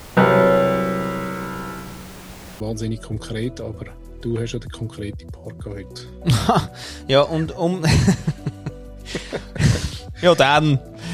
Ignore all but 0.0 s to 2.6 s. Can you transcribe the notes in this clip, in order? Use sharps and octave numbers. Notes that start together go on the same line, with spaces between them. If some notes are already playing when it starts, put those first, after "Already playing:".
C2 F#3 B4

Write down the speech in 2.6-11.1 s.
wahnsinnig konkret, aber du hast ja den konkreten gehabt heute. Ja, und um. ja, dann.